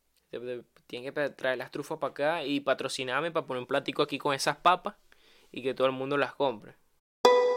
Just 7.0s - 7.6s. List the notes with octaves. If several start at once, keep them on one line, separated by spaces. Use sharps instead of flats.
B4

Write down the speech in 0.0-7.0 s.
Tienen que traer las trufas para acá y patrocinarme para poner un platico aquí con esas papas y que todo el mundo las compre.